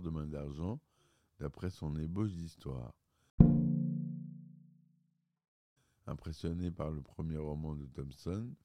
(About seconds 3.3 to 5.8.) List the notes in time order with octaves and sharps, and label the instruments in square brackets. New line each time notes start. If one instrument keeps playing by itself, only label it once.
[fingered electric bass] D3 F3 A#3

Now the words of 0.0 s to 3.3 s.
de Main d'Argent d'après son ébauche d'histoire.